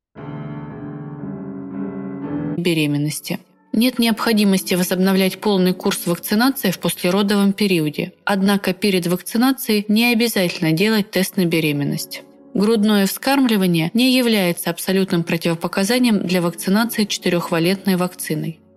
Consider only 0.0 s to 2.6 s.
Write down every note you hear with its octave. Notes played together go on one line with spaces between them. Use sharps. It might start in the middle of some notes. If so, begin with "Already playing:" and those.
E1 D2 D3
E1 D2 D3
F#1 F#2 C#3 G3
F#1 F#2 C#3 G3
E1 E2 D3 A3 D4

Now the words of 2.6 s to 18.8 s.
беременности. Нет необходимости возобновлять полный курс вакцинации в послеродовом периоде. Однако перед вакцинацией не обязательно делать тест на беременность. Грудное вскармливание не является абсолютным противопоказанием для вакцинации четырехвалентной вакциной.